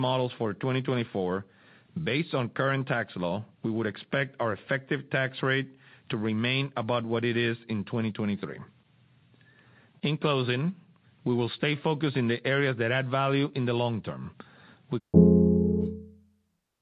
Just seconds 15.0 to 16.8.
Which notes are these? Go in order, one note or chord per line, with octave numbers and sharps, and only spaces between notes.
F2 F3 G#3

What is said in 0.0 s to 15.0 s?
models for 2024, based on current tax law, we would expect our effective tax rate to remain about what it is in 2023. In closing, we will stay focused in the areas that add value in the long term. We